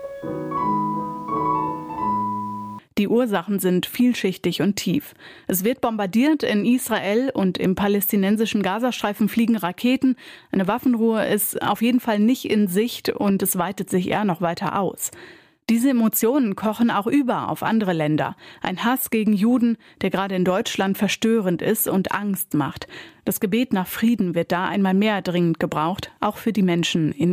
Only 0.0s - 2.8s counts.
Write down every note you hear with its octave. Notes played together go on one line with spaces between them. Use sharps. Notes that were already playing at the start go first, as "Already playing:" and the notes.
Already playing: C#5
D#3 F#3 B3 D#4
C#6
D#3 G#3 D#4 B5
E3 B3 D#4
D#3 F#3 A3 D#4 C#6
B5
C#6
A5
E3 B3 D#4
A5
A2 G#3 D#4 B5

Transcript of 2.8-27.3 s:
Die Ursachen sind vielschichtig und tief. Es wird bombardiert in Israel und im palästinensischen Gazastreifen fliegen Raketen. Eine Waffenruhe ist auf jeden Fall nicht in Sicht und es weitet sich eher noch weiter aus. Diese Emotionen kochen auch über auf andere Länder. Ein Hass gegen Juden, der gerade in Deutschland verstörend ist und Angst macht. Das Gebet nach Frieden wird da einmal mehr dringend gebraucht, auch für die Menschen in